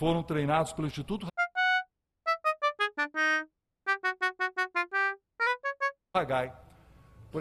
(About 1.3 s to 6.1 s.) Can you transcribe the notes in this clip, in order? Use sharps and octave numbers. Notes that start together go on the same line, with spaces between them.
F5
F#5
E5
D#5
D5
G#4
D4
D#4
G4
F#4
F#4
F#4
F#4
F4
G4
A#4
B4
C#5
C#5